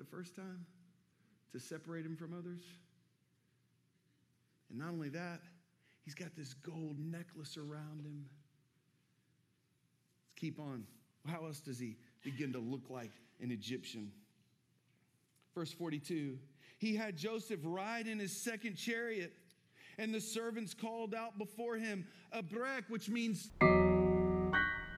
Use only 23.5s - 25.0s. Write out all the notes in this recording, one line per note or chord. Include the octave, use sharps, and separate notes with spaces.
E2 F#3 D#5 D6 B6 C7
C#6 F#6 G6 A#6 B6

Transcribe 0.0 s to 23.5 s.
first time to separate him from others? And not only that, he's got this gold necklace around him. Let's keep on. How else does he begin to look like an Egyptian? Verse 42 He had Joseph ride in his second chariot and the servants called out before him, Abrek, which means